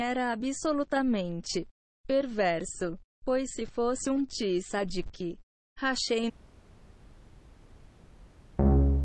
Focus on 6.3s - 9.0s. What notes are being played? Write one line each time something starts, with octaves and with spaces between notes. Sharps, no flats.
C#2